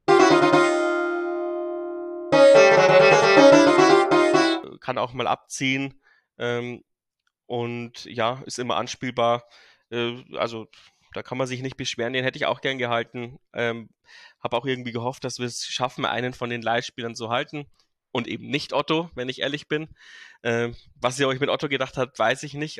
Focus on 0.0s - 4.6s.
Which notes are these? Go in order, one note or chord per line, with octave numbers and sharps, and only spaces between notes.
F4 G4
E4 F#4
D#4 F4
D#4 F4
D#4 F4
C#4 D#4
G3 A3
A3
F#3 G#3
F#3 G#3
G3 A3
G#3 A#3
G3 A3
C#4 D#4
D4 E4
D#4 F4
E4 F#4
F4 G4
D#4 F4
E4 F#4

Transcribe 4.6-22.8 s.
kann auch mal abziehen ähm, und ja, ist immer anspielbar. Äh, also da kann man sich nicht beschweren, den hätte ich auch gern gehalten. Ähm, habe auch irgendwie gehofft, dass wir es schaffen, einen von den Leihspielern zu halten und eben nicht Otto, wenn ich ehrlich bin. Ähm, was ihr euch mit Otto gedacht habt, weiß ich nicht.